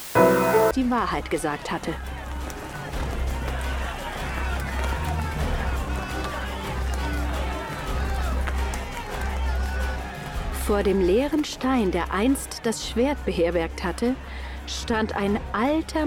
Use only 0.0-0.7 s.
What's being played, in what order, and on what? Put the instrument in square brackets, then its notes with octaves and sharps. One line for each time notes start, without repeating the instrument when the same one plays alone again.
[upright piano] C2 C3 F#3 B4
A4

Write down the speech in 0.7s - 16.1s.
die Wahrheit gesagt hatte. Vor dem leeren Stein, der einst das Schwert beherbergt hatte, stand ein alter